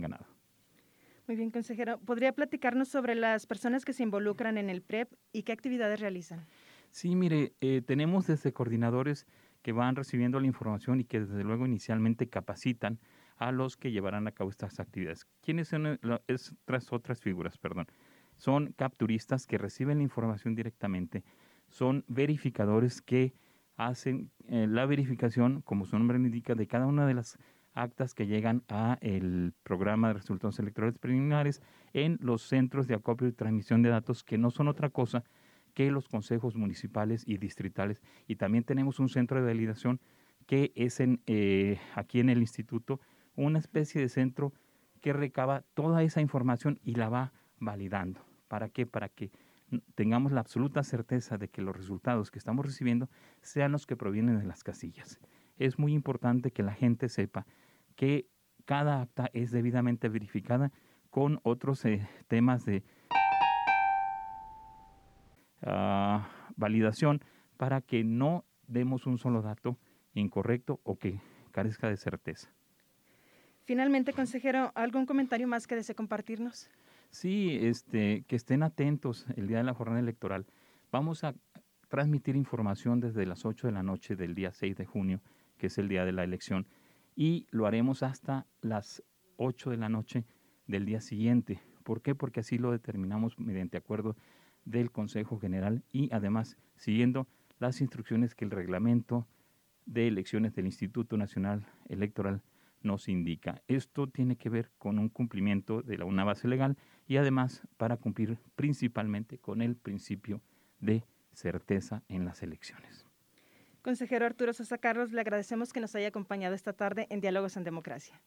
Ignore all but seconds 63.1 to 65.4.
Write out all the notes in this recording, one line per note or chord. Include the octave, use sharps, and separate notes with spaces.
G5 A5 A#5
A5
G#5 A#5
G5 A5